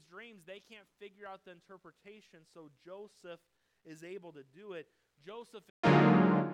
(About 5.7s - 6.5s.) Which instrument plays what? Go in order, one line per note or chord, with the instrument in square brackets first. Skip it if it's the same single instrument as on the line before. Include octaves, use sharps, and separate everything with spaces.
[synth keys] D3 F#3 G#3 A#3 D#4 F4